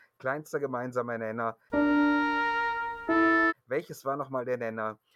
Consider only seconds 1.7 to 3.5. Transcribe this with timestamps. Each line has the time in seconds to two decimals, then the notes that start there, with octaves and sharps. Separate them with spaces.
1.73 D4 A#4
3.09 E4 A4